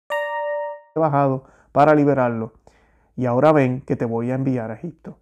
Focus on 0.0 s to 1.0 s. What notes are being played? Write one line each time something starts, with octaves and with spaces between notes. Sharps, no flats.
D5 A#5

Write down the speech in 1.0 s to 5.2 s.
bajado para liberarlo y ahora ven que te voy a enviar a Egipto.